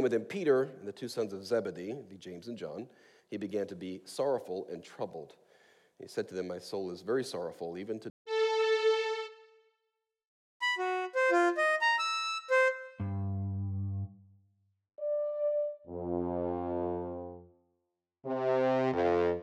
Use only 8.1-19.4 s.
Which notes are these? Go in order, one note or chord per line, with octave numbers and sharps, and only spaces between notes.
A4
B5
F#4
C5
F4
D#5
A#5
E6
C5
G2
D5
F2
C3
F2